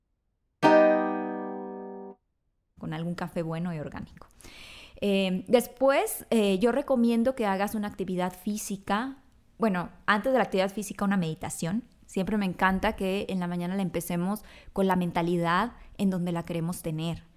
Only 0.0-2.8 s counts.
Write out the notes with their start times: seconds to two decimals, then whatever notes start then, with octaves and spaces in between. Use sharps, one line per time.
0.63 G3 B3 D#4 G4 D#5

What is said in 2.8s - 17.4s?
Con algún café bueno y orgánico. Eh, después, eh, yo recomiendo que hagas una actividad física. Bueno, antes de la actividad física, una meditación. Siempre me encanta que en la mañana la empecemos con la mentalidad en donde la queremos tener.